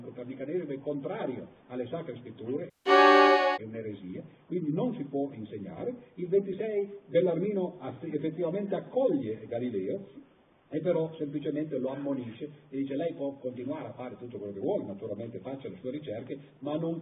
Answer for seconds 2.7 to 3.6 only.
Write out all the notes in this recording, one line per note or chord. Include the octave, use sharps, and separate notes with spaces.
D4 F#4 G4 C#5 G#5